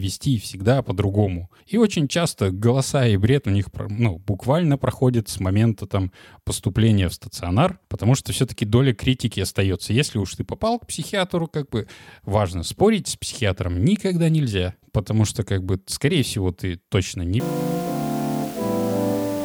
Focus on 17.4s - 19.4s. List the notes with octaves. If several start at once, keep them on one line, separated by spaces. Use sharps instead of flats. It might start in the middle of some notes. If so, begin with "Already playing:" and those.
Already playing: D3 F3 B3 F4
D3 A3 C4
A2 G3 B3 E4
D4